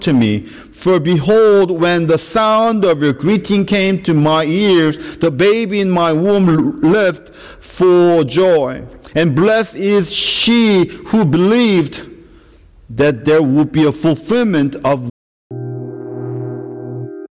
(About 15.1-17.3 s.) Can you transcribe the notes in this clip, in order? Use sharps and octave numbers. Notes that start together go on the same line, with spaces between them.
B2 D#4 F4 G4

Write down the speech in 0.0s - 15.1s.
to me? For behold, when the sound of your greeting came to my ears, the baby in my womb leapt for joy. And blessed is she who believed that there would be a fulfillment of